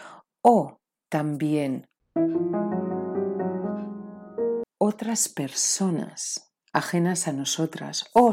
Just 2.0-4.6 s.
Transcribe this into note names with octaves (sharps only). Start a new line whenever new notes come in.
E3 E4
F3 F4
G#3 G#4
F#3 F#4
F#3 F#4
G3 G4
F#3 F#4
G#3 G#4
A#3 A#4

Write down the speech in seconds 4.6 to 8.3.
otras personas ajenas a nosotras o